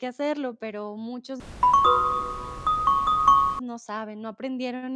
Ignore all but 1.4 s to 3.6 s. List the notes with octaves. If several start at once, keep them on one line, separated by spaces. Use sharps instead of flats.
B5
C#6
F#4 B4 D#6
D#6
C#6
D#6
C#6